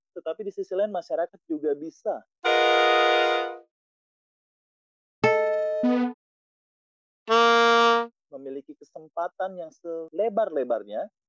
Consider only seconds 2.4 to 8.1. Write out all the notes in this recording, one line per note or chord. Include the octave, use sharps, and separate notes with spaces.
F4 G#4 A#4 B4 D#5 F#5
A4 D#5
B3
A#3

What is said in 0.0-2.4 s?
tetapi di sisi lain masyarakat juga bisa